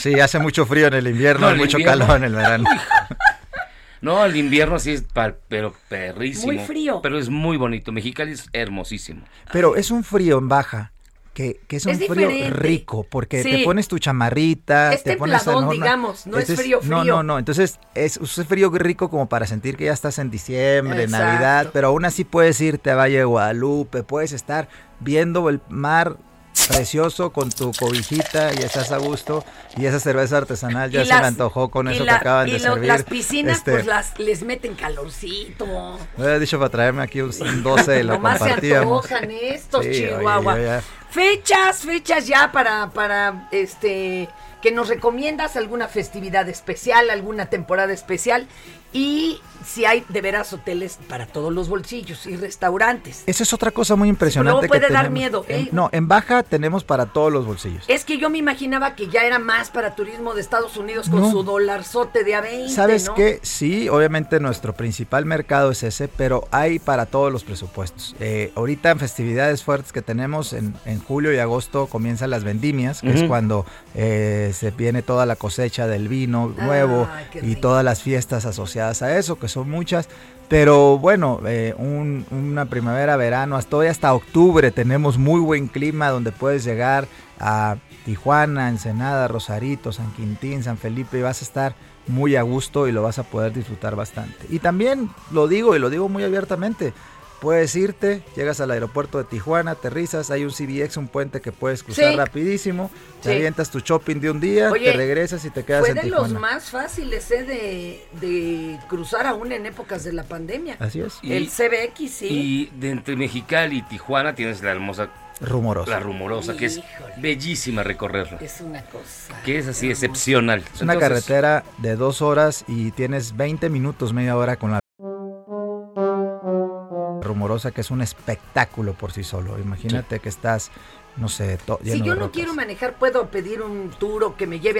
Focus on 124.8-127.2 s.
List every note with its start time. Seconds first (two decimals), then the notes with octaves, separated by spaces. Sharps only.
125.01 G3
125.48 G#3
125.96 G3
126.43 F#3
126.91 F3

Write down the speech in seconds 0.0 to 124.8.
Sí, hace mucho frío en el invierno No, y el mucho invierno- calor en el verano. No, el invierno sí es pa- pero perrísimo. Muy frío. Pero es muy bonito. Mexicali es hermosísimo. Pero es un frío en baja. Que, que es un Es frío rico, porque Sí. te pones tu chamarrita, Es te pones digamos, no es Entonces, frío, No, frío. no, no. Entonces es un frío rico como para sentir que ya estás en diciembre, Exacto. Navidad, pero aún así puedes irte a Valle de Guadalupe, puedes estar viendo el mar precioso con tu cobijita y estás a gusto y esa cerveza artesanal ya se me antojó con eso la- que acaban y de lo- servir. Las piscinas, Este, pues las, les meten calorcito. Me había dicho para traerme aquí un, un 12 y lo Nomás se compartíamos. antojan estos, Sí, Chihuahua. ya- Fechas, fechas ya para, para, este, que nos recomiendas alguna festividad especial, alguna temporada especial y si hay de veras hoteles para todos los bolsillos y restaurantes. Esa es otra cosa muy impresionante. luego puede que dar tenemos. miedo, En- ¿eh? no, en baja tenemos para todos los bolsillos. Es que yo me imaginaba que ya era más para turismo de Estados Unidos con No. su dolarzote de a 20, ¿Sabes ¿no? qué? Sí, obviamente nuestro principal mercado es ese, pero hay para todos los presupuestos. Eh, ahorita en festividades fuertes que tenemos, en, en julio y agosto comienzan las vendimias, que es cuando eh, se viene toda la cosecha del vino nuevo Ay, qué y todas las fiestas asociadas a eso, que son muchas. Pero bueno, eh, un- una primavera, verano, hasta hoy hasta octubre tenemos muy buen clima donde puedes llegar a Tijuana, Ensenada, Rosarito, San Quintín, San Felipe y vas a estar muy a gusto y lo vas a poder disfrutar bastante. Y también lo digo y lo digo muy abiertamente. Puedes irte, llegas al aeropuerto de Tijuana, aterrizas, hay un CBX, un puente que puedes cruzar Sí. rapidísimo, te Sí. avientas tu shopping de un día, Oye, te regresas y te quedas Fue en de Tijuana. los más fáciles ¿eh? de, de cruzar aún en épocas de la pandemia. Así es. Y- El CBX, sí. Y de entre Mexicali y Tijuana tienes la hermosa... Rumorosa. La rumorosa, que es bellísima recorrerla. Es una cosa. Que es así excepcional. Es una Entonces, carretera de dos horas y tienes 20 minutos, media hora con la